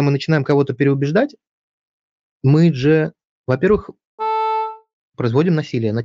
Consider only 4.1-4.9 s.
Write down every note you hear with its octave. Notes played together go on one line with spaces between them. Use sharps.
A4